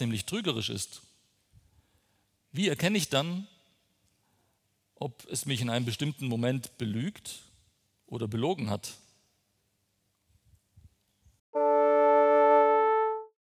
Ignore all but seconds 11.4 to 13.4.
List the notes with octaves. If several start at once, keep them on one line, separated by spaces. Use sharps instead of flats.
D4 A4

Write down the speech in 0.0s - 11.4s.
nämlich trügerisch ist, wie erkenne ich dann, ob es mich in einem bestimmten Moment belügt oder belogen hat?